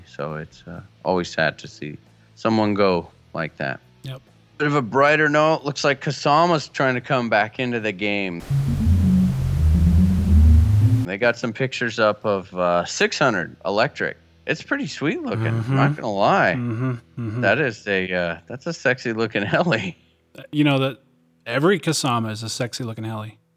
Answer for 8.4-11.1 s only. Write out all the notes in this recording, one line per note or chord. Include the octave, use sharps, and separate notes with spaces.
C#3
F1 A#3
A3
F2
G3
C3 F#3
C3
F1
D#2
F1 F3
F3
F2
F#3
E1 F#3
G3
D#2 G#3
A3
G#2 A#3
G#2
A#2 C4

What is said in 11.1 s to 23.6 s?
They got some pictures up of uh, 600 electric. It's pretty sweet looking. I'm not gonna lie. Mm-hmm. That is a uh, that's a sexy looking heli. You know that every Kasama is a sexy looking heli.